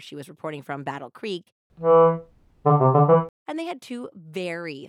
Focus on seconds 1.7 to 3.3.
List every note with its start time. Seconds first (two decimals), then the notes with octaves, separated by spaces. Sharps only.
1.80 E3
2.66 D3
2.80 C3
2.94 D3
3.09 E3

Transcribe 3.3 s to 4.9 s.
and they had two very